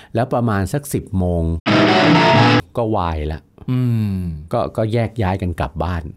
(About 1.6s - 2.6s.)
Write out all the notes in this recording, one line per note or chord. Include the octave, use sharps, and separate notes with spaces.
E3 G3 G#3 D#4 E4
F#4 C#5 D5 E5 F#5
E3 A3 D4 E4
F4 A4 E5 A5 A#5
A#2 D3 B3 G#5